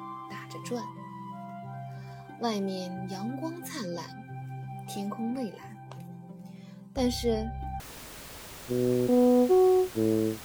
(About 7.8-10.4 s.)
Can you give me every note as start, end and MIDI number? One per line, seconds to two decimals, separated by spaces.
8.69 9.04 47
9.08 9.44 59
9.49 9.82 66
9.96 10.32 45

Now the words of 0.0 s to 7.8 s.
打着转。外面阳光灿烂，天空蔚蓝，但是